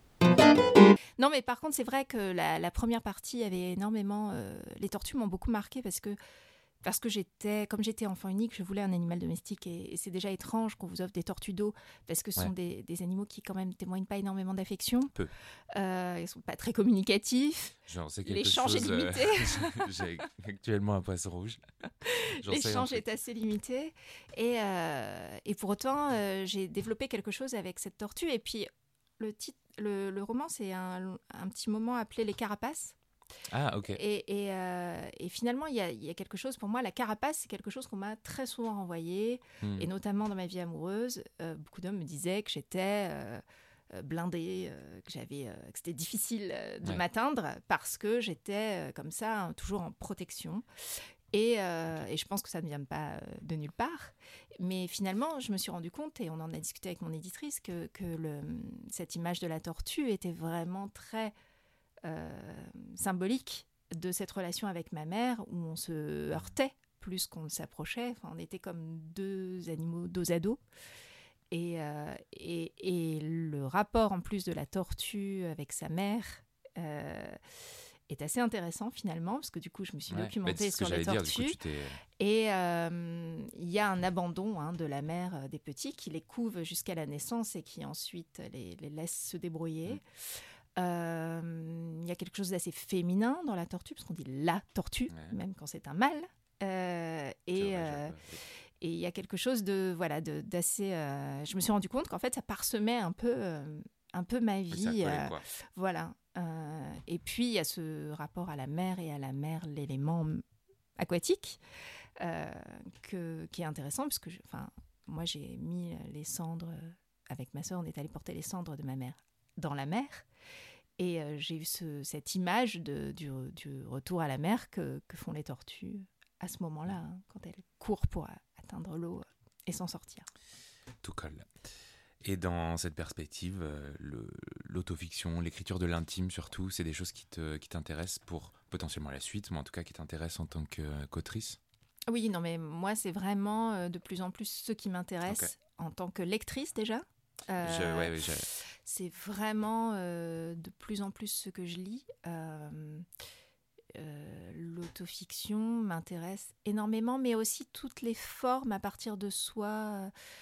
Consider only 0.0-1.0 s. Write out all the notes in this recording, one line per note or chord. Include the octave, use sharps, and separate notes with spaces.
B2 F3
A#3 D4 F4 A#4 D5 D#5
F2 B4
G3 G#3 A#3 D4 F4 G4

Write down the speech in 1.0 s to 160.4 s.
Non, mais par contre, c'est vrai que la, première partie avait énormément. Euh, les tortues m'ont beaucoup marqué parce que parce que j'étais, comme j'étais enfant unique, je voulais un animal domestique et, c'est déjà étrange qu'on vous offre des tortues d'eau parce que ce sont des, animaux qui quand même témoignent pas énormément d'affection. Peu. Euh, ils sont pas très communicatifs. J'en sais quelque L'échange est limité. Euh, j'ai actuellement un poisson rouge. L'échange est assez limité et, euh, et pour autant euh, j'ai développé quelque chose avec cette tortue et puis le titre, le, le roman c'est un, un petit moment appelé les carapaces. Ah, ok. Et, euh, et, finalement, il y, a, y, a, quelque chose, pour moi, la carapace, c'est quelque chose qu'on m'a très souvent renvoyé, hmm. et notamment dans ma vie amoureuse. Euh, beaucoup d'hommes me disaient que j'étais euh, blindée, que, j'avais, que c'était difficile de m'atteindre parce que j'étais comme ça, hein, toujours en protection. Et, et, je pense que ça ne vient pas de nulle part. Mais finalement, je me suis rendu compte, et on en a discuté avec mon éditrice, que, que le, cette image de la tortue était vraiment très symbolique de cette relation avec ma mère où on se heurtait plus qu'on ne s'approchait. Enfin, on était comme deux animaux dos à dos. Et, euh, et, et, le rapport en plus de la tortue avec sa mère euh, est assez intéressant finalement, parce que du coup je me suis documentée sur la tortue. et il y a un abandon hein, de la mère des petits qui les couve jusqu'à la naissance et qui ensuite les, les laisse se débrouiller. Euh, il y a quelque chose d'assez féminin dans la tortue, parce qu'on dit la tortue, même quand c'est un mâle. Euh, et euh, et il y a quelque chose de voilà d'assez. je me suis rendu compte qu'en fait ça parsemait un peu un peu ma vie. voilà. et puis il y a ce rapport à la mer et à la mer, l'élément aquatique, que, qui est intéressant puisque enfin moi j'ai mis les cendres avec ma soeur, on est allé porter les cendres de ma mère dans la mer. Et euh, j'ai eu ce- cette image de, du, du retour à la mer que, que font les tortues à ce moment-là, hein, quand elles courent pour atteindre l'eau euh, et s'en sortir. Tout colle. Et dans cette perspective, euh, le- l'autofiction, l'écriture de l'intime surtout, c'est des choses qui te- qui t'intéressent pour potentiellement la suite, mais en tout cas qui t'intéressent en tant que- qu'autrice? Oui, non, mais moi, c'est vraiment de plus en plus ce qui m'intéresse en tant que lectrice déjà. Euh, ouais, ouais, C'est vraiment euh, de plus en plus ce que je lis. Euh, euh, L'autofiction m'intéresse énormément, mais aussi toutes les formes à partir de soi,